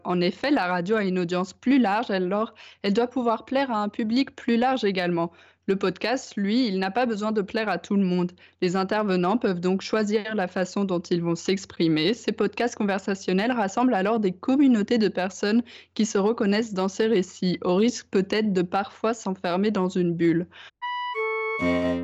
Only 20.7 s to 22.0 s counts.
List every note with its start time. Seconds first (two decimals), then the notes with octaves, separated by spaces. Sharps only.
20.82 B5
21.15 A4 C#6
21.59 F2 C4 D#5